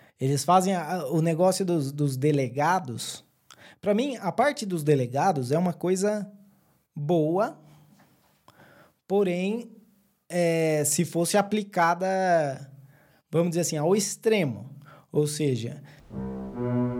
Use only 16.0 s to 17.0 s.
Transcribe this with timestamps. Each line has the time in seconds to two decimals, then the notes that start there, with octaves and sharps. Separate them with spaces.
16.13 C2
16.57 B2